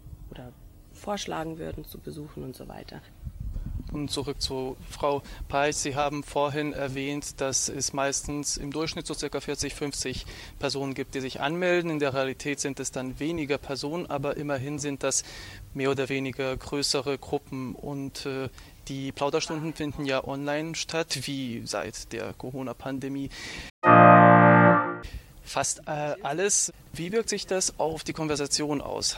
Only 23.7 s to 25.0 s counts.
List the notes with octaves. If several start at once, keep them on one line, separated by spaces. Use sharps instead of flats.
A#2 F3 A#3 D4 D#5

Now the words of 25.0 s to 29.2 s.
fast äh, alles. Wie wirkt sich das auf die Konversation aus?